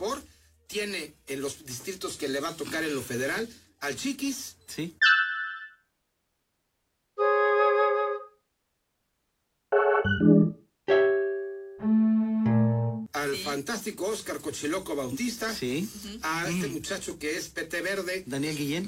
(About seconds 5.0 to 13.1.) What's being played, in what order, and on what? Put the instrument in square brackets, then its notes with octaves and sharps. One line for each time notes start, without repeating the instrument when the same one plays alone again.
[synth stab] E6 F#6 G6 A6
[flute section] G#4 C5 C#5 D#6
[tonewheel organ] G#4 A4 C#5 E5 F#5
G2 F#6
E3 G#3 D4
[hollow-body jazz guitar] G4 C#5 E5
[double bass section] A3
[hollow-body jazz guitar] A#2